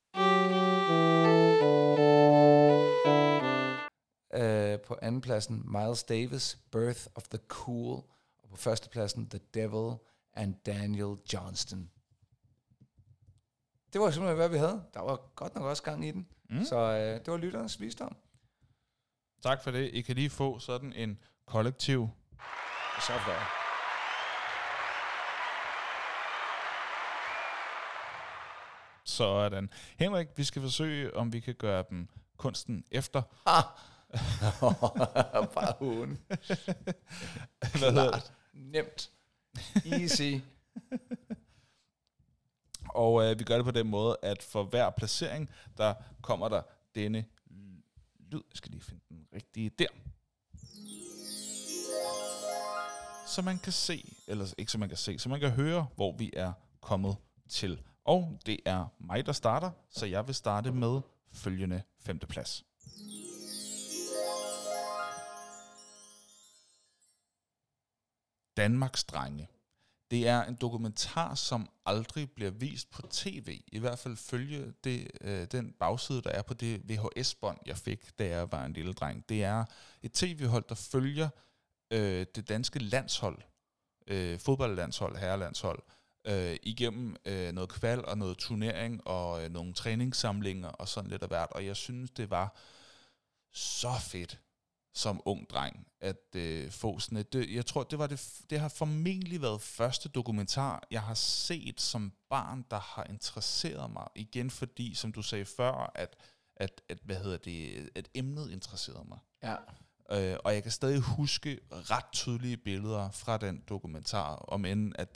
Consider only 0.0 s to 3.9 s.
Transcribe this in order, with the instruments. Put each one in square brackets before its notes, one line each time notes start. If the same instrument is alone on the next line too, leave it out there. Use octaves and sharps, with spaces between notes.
[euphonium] F#3 [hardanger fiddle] G4
[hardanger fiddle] G4
[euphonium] E3
[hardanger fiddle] A4
[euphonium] D3 [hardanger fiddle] B4
[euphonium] D3 [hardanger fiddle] A4
[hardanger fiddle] A4
B4
[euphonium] D3 [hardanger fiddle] E4
[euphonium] C3 [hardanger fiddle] D4